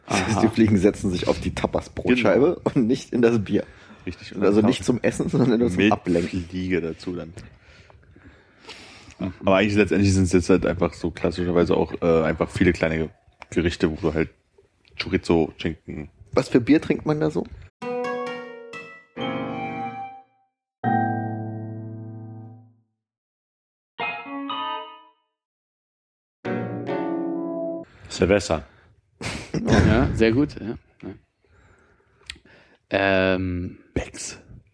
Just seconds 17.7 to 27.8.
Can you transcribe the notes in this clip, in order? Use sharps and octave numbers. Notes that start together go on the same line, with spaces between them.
B3
C#5
A#4
E5
E2 A#2 C#3 C4 C#4 G7
G5
B1 A2 F#5 G5 G6 A#6
A#4 F5 G#5 E6
C#4
D#4 A4 B5 D#6
A#1 G2 A#2 F#3
C#3 F3 F#3 C#4 D4 E4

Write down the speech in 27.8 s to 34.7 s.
Silvester. Ja, sehr gut. Ja. Ja. Ähm, Becks.